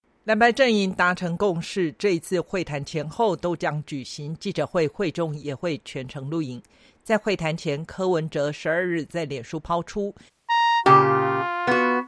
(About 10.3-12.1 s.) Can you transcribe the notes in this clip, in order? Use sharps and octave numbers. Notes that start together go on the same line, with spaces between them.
A#5
A#2 C#3 F4 G4
B3 F#4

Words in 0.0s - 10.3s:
蓝白阵营达成共识，这一次会谈前后都将举行记者会，会中也会全程录影。在会谈前，柯文哲十二日在脸书抛出，